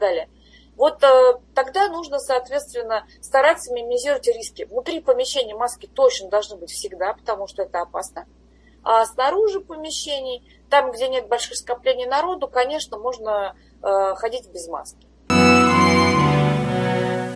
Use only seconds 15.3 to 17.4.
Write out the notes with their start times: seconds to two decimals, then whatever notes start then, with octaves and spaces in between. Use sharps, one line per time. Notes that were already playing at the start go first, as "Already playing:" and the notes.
Already playing: F#2 E3 B3 E6
15.68 F#2 E3 B3 C6
16.16 D2 D3 G3 B3
16.63 B2 F#3 B3